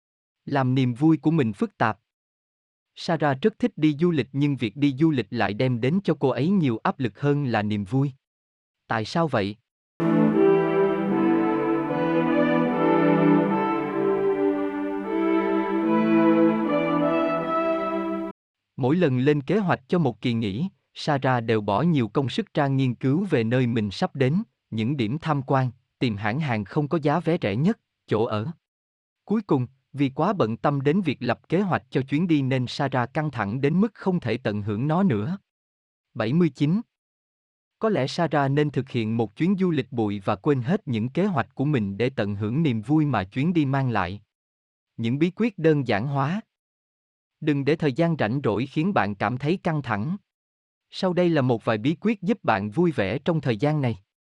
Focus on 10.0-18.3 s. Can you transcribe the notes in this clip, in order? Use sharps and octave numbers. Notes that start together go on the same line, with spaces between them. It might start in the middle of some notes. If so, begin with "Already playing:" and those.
Already playing: E3 A3 D4
E3 G3 E4 G4
D3 B3 E4 A4
E3 B3 D4 B4
D5
E3 G3 D4 A4
D3 G3 E4 A4
G4
G3 D4
G3 E4 A4
E3 A3 E4 B4
E3 B3 D4 D5
E5
G3 E4 E5